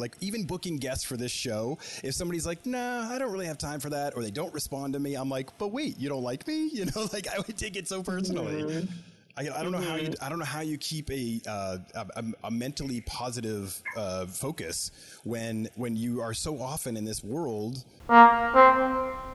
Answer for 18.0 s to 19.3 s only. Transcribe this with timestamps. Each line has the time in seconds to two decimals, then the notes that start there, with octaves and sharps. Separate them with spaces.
18.10 A#3
18.55 C4